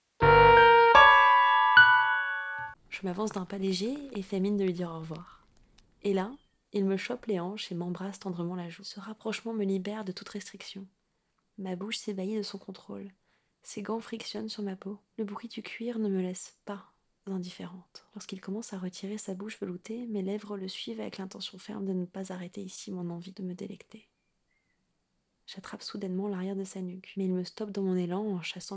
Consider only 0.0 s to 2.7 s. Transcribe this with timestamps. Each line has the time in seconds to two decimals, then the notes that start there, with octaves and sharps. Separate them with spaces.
0.22 G1 A#4
0.57 G6
0.95 C#5 A5 B5 D6
1.77 F#6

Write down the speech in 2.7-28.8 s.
Je m'avance d'un pas léger et fais mine de lui dire au revoir. Et là, il me chope les hanches et m'embrasse tendrement la joue. Ce rapprochement me libère de toute restriction. Ma bouche s'ébahit de son contrôle. Ses gants frictionnent sur ma peau. Le bruit du cuir ne me laisse pas indifférente. Lorsqu'il commence à retirer sa bouche veloutée, mes lèvres le suivent avec l'intention ferme de ne pas arrêter ici mon envie de me délecter. J'attrape soudainement l'arrière de sa nuque, mais il me stoppe dans mon élan en chassant